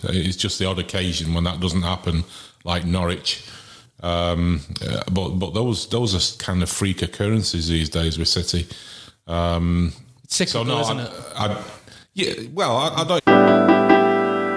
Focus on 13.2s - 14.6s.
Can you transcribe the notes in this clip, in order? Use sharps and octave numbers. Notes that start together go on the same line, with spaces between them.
A2 G3 B3 D4 E4 G4
E4
E4 G4
E4 G4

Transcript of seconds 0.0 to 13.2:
It's just the odd occasion when that doesn't happen, like Norwich. Um, uh, but but those those are kind of freak occurrences these days with City. Um, cyclical, so no, isn't I, it? I, yeah. Well, I, I don't.